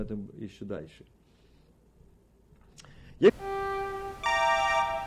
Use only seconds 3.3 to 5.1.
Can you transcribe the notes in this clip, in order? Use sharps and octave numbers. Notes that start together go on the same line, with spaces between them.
G4
E5 G5 A#5 D6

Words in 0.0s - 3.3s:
на этом еще дальше. Я